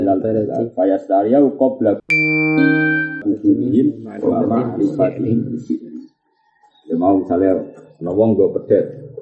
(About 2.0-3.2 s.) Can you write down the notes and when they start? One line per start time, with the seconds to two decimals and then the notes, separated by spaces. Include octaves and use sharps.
2.10 D#3 D7
2.58 C#4 G5